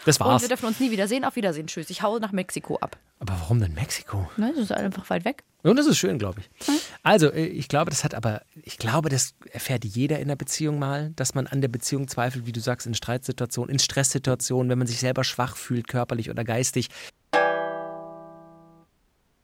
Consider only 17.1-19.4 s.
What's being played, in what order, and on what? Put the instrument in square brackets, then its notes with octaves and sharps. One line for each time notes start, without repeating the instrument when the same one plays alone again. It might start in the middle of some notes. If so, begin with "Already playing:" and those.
[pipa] E3 G3 G4 G#5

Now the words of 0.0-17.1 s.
Das war's. Und wir dürfen uns nie wiedersehen, auf Wiedersehen, tschüss. Ich hau nach Mexiko ab. Aber warum denn Mexiko? Ne, das ist einfach weit weg. Und das ist schön, glaube ich. Hm? Also, äh, ich glaube, das hat aber, ich glaube, das erfährt jeder in der Beziehung mal, dass man an der Beziehung zweifelt, wie du sagst, in Streitsituationen, in Stresssituationen, wenn man sich selber schwach fühlt, körperlich oder geistig,